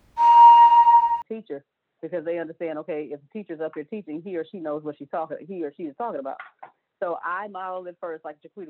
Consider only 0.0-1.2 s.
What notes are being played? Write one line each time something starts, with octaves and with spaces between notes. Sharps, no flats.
A#5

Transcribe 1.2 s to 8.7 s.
teacher because they understand. Okay, if the teacher's up here teaching, he or she knows what she's talking. He or she is talking about. So I model it first, like Jaquita